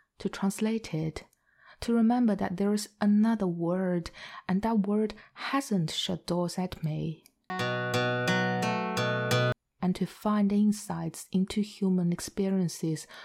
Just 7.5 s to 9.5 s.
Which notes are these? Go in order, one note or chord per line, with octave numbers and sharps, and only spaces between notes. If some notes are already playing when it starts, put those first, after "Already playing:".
Already playing: F#3 F#4
B2
B2
F#3
A3
B2
B2